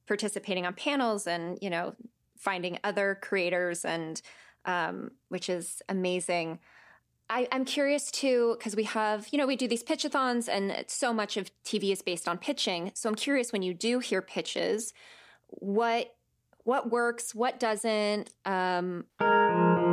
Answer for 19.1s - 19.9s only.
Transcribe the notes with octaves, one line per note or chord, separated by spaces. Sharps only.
G#3 A#4
F3
F3